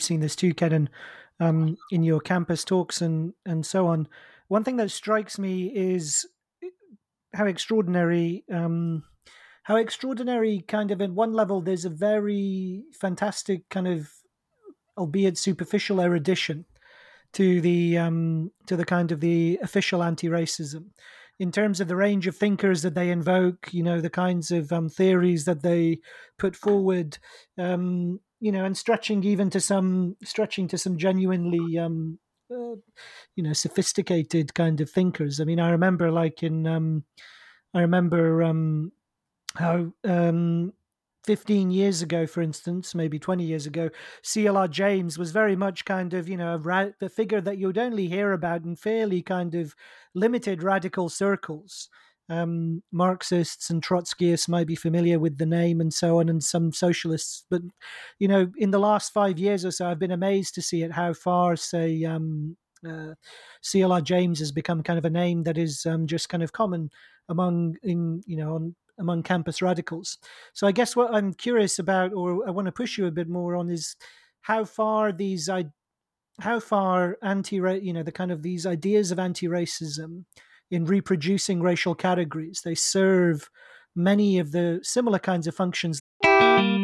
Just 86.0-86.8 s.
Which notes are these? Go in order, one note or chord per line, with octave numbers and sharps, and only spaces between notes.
E4 G4
A#3
G3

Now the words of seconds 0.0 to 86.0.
seen this too, Kenan, um, in your campus talks and and so on. One thing that strikes me is how extraordinary um, how extraordinary kind of in one level there's a very fantastic kind of albeit superficial erudition to the um, to the kind of the official anti-racism in terms of the range of thinkers that they invoke, you know, the kinds of um, theories that they put forward, um, you know, and stretching even to some stretching to some genuinely, um, uh, you know, sophisticated kind of thinkers. I mean, I remember like in, um, I remember um, how um, 15 years ago, for instance, maybe 20 years ago, CLR James was very much kind of, you know, ra- a figure that you'd only hear about in fairly kind of limited radical circles. Um, Marxists and Trotskyists might be familiar with the name and so on, and some socialists. But, you know, in the last five years or so, I've been amazed to see at how far, say, um, uh, CLR James has become kind of a name that is um, just kind of common among, in you know, on among campus radicals. So I guess what I'm curious about, or I want to push you a bit more on, is how far these how far anti you know the kind of these ideas of anti-racism in reproducing racial categories they serve many of the similar kinds of functions